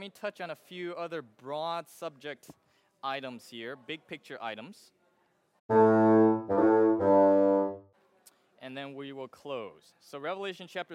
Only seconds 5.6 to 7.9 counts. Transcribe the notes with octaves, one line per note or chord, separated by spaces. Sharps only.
A2
G2
A2
G2